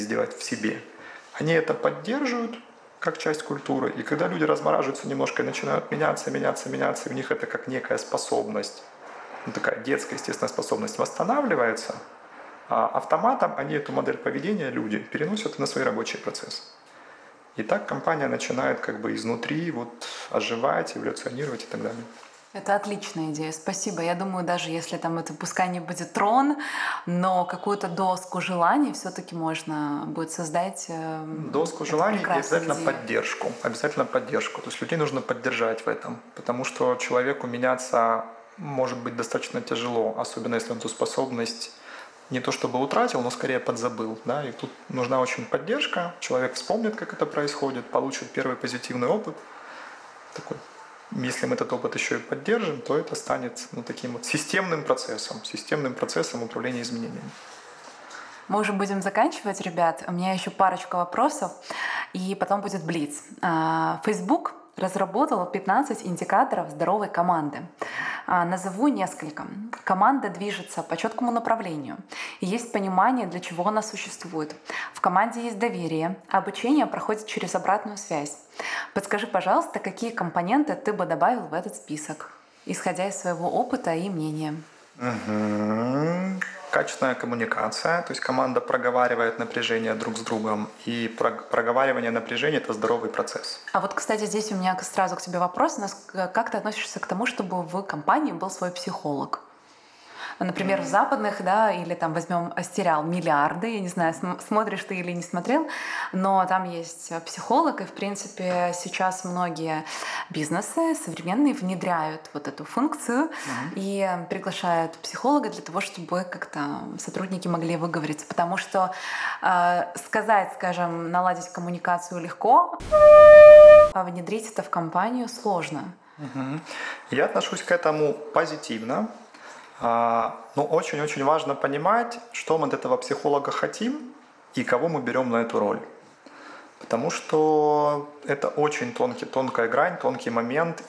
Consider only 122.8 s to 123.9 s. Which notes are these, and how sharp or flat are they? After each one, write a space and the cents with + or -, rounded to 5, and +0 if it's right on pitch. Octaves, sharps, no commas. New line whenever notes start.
D5 +40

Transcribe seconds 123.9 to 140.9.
а внедрить это в компанию сложно. Угу. Я отношусь к этому позитивно, Но ну, очень-очень важно понимать, что мы от этого психолога хотим и кого мы берем на эту роль. Потому что это очень тонкий, тонкая грань, тонкий момент,